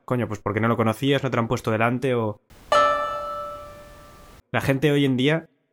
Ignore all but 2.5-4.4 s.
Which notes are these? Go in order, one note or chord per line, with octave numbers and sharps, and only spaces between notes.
D5 E6